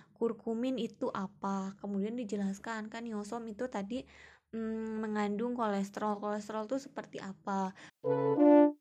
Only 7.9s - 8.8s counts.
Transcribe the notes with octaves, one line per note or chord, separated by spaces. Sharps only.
C#3 A4 B4
D4 F4